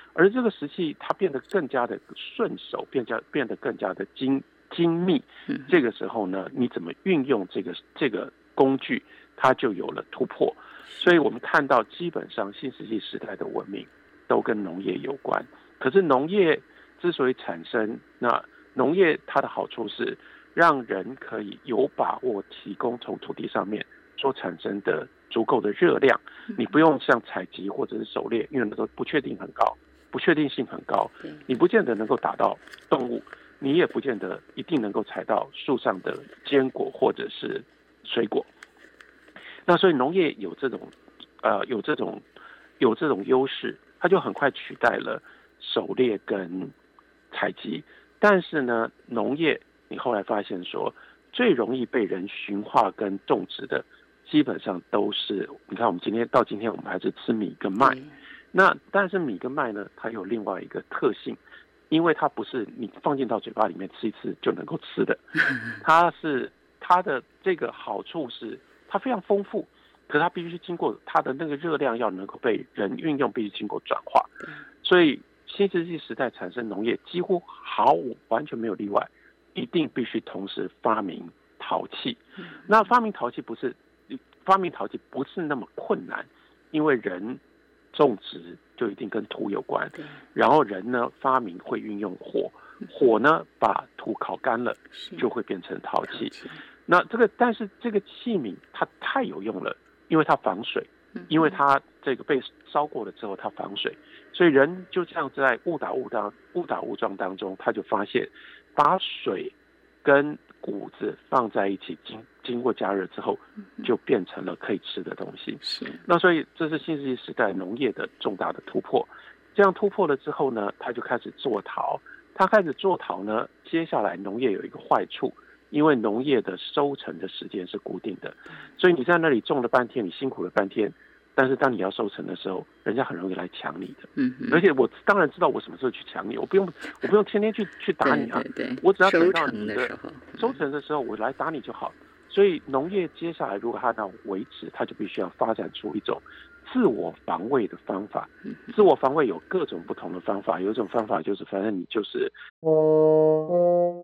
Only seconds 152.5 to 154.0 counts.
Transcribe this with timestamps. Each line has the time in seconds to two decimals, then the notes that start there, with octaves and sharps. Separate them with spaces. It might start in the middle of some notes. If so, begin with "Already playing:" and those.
152.66 D#3
153.49 F3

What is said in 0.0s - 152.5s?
而这个石器它变得更加的顺手，变加变得更加的精精密。嗯，这个时候呢，你怎么运用这个这个？工具，它就有了突破，所以我们看到基本上新石器时代的文明都跟农业有关。可是农业之所以产生，那农业它的好处是让人可以有把握提供从土地上面所产生的足够的热量，你不用像采集或者是狩猎，因为那个不确定很高，不确定性很高，你不见得能够打到动物，你也不见得一定能够采到树上的坚果或者是。水果，那所以农业有这种，呃，有这种有这种优势，它就很快取代了狩猎跟采集。但是呢，农业你后来发现说，最容易被人驯化跟种植的，基本上都是你看，我们今天到今天，我们还是吃米跟麦。那但是米跟麦呢，它有另外一个特性，因为它不是你放进到嘴巴里面吃一吃就能够吃的，它是。它的这个好处是它非常丰富，可它必须经过它的那个热量要能够被人运用，必须经过转化。所以新石器时代产生农业几乎毫无完全没有例外，一定必须同时发明陶器。那发明陶器不是发明陶器不是那么困难，因为人种植就一定跟土有关。然后人呢发明会运用火，火呢把土烤干了，就会变成陶器。那这个，但是这个器皿它太有用了，因为它防水，因为它这个被烧过了之后它防水，所以人就这样在误打误当、误打误撞当中，他就发现把水跟谷子放在一起，经经过加热之后，就变成了可以吃的东西。是。那所以这是新石器时代农业的重大的突破。这样突破了之后呢，他就开始做陶。他开始做陶呢，接下来农业有一个坏处。因为农业的收成的时间是固定的，所以你在那里种了半天，你辛苦了半天，但是当你要收成的时候，人家很容易来抢你的。嗯，而且我当然知道我什么时候去抢你，我不用我不用天天去去打你啊，对对，我只要等到你的，收成的时候我来打你就好。所以农业接下来如果它要维持，它就必须要发展出一种。自我防卫的方法，自我防卫有各种不同的方法。有一种方法就是，反正你就是